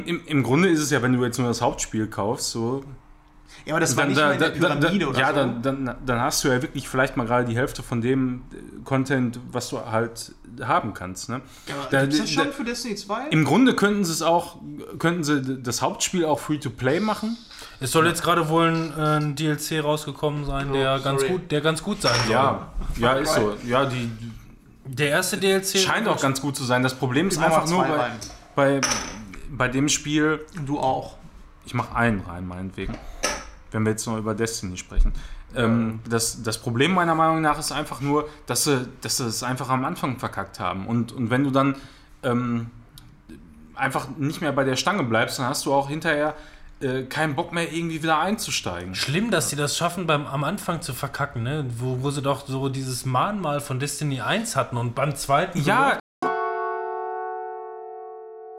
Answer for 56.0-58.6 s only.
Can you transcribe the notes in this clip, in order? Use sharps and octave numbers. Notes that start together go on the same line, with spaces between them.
F#4 A4 F5 C#6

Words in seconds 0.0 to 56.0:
Im, im, Im Grunde ist es ja, wenn du jetzt nur das Hauptspiel kaufst, so. Ja, aber das war nicht mal in der Pyramide oder ja, so. dann, dann, dann hast du ja wirklich vielleicht mal gerade die Hälfte von dem äh, Content, was du halt haben kannst. Ne? ja, aber da- gibt's das schon da- für Destiny 2? Im Grunde könnten sie es auch, könnten sie das Hauptspiel auch Free-to-Play machen. es soll jetzt gerade wohl ein, äh, ein DLC rausgekommen sein, Oh, der, ganz gut, der ganz gut sein soll. Ja, ja, ist so. Ja, die Der erste DLC scheint auch ganz gut zu sein. Das Problem ist einfach nur bei, bei, bei dem Spiel, Und du auch. ich mache einen rein, meinetwegen, wenn wir jetzt noch über Destiny sprechen. Ähm, das, das Problem meiner Meinung nach ist einfach nur, dass sie, dass sie es einfach am Anfang verkackt haben. Und, und wenn du dann ähm, einfach nicht mehr bei der Stange bleibst, dann hast du auch hinterher äh, keinen Bock mehr irgendwie wieder einzusteigen. Schlimm, dass sie das schaffen, beim, am Anfang zu verkacken, ne? wo, wo sie doch so dieses Mahnmal von Destiny 1 hatten und beim zweiten Ja,